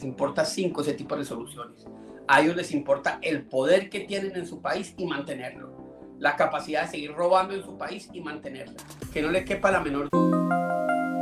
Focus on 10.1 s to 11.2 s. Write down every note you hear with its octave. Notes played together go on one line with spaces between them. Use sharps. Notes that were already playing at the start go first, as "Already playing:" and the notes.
F3 C4 D#4 C5
D#5
F5
F5
F5